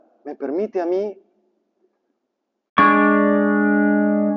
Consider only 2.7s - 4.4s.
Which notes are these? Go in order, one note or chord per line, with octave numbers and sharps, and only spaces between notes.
G#3 D4 D5 C#6